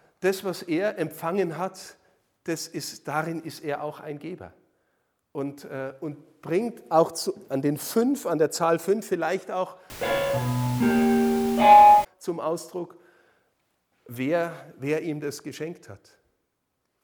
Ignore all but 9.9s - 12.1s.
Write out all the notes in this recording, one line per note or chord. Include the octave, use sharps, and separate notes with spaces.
B4 C#5 F5
B2
A#3 G4
D5 D#5 F5 G#5